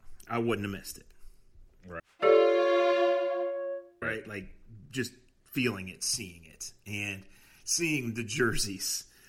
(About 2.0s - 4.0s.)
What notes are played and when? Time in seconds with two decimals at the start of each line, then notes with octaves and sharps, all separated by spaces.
2.22 F4 G4 A4 C#5 D5